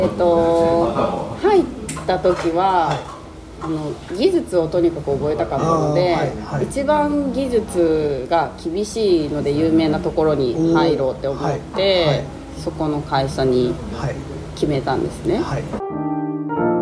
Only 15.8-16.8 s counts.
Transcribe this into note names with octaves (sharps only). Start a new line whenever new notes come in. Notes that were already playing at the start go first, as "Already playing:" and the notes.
Already playing: G4
D#3 A3 D4
A#4
A#2 F3 A#3 D#4 A4